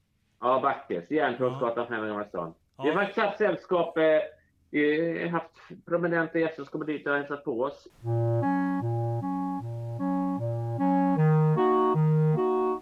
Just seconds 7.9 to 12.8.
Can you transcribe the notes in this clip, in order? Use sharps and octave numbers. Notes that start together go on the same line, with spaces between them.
A#2
F#3 C#4
A#2
F#3 C#4
A#2
F#3 C#4
A#2
F#3 C#4
D#3
A#3 D#4 F#4
D#3
A#3 D#4 F#4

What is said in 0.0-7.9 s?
Ja, Backis. Järntorgsgatan 5 i Gamla stan. Ja. Har faktiskt haft sällskap. Eh, vi har haft prominenta gäster som kommit dit och hälsat på oss.